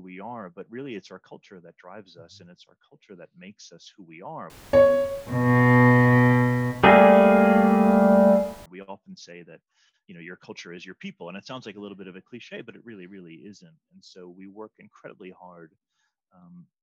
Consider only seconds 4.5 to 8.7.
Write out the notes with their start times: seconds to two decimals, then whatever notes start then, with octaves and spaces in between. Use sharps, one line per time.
4.73 C#5
5.31 B2
6.84 G3 A3 A#3 G#4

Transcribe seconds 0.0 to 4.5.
we are but really it's our culture that drives us mm-hmm. and it's our culture that makes us who we are.